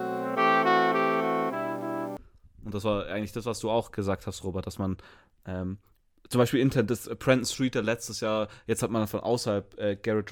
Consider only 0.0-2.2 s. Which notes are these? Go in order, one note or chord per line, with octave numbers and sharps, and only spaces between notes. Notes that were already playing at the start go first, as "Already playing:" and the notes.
Already playing: B2 F#3 A3 C4 F#4
E3 A3 C4 G4
F#4
G4
F#4
B2 G3 D4 E4
E4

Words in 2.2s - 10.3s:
Und das war eigentlich das, was du auch gesagt hast, Robert, dass man ähm, zum Beispiel intern, das Brandon Streeter letztes Jahr, jetzt hat man von außerhalb äh, Garrett